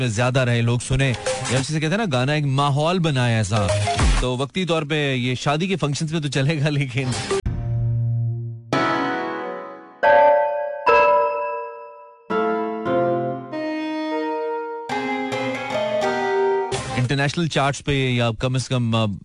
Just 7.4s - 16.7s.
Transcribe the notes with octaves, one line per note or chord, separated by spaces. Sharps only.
A#2
F#3 G#3 B3 C#4 E4 F#4
C#5 D5 F5 A5
A#4 D5 A#5 B5
A3 E4 A4 F5
C3 F4
D#4
A#4
C4 G#4
C4 G#4 B4
C#4
A3 C5 D#5
B3 G4 A#4